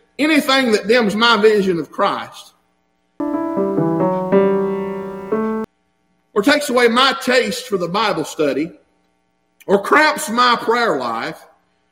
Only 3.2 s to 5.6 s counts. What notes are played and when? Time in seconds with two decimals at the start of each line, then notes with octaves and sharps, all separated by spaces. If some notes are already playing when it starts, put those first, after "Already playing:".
Already playing: D4 E4
3.34 E4
3.57 G3
3.77 E3
4.00 F#3
4.32 G3
5.32 A3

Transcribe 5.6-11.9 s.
or takes away my taste for the Bible study, or cramps my prayer life,